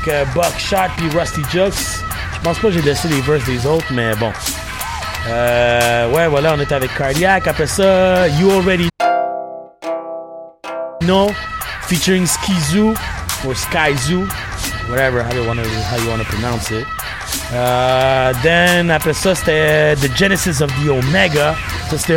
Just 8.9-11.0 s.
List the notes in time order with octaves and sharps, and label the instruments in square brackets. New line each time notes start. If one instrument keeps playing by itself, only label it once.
[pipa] C3 E3 G3 F5
C3 E3 G3
C3 E3 G3